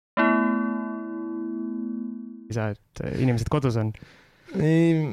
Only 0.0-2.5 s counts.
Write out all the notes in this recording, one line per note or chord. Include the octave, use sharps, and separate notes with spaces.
A3 B3 E4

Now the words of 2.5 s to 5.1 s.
ei saa, et inimesed kodus on. ei,